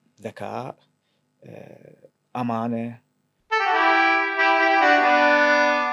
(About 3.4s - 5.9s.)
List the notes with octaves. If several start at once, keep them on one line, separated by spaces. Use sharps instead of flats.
A4
G4
F#4
E4 G4
E4 G4
E4 G4
G4
D4 F#4
B3 D4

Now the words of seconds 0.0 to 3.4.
ذكاء آه، أمانة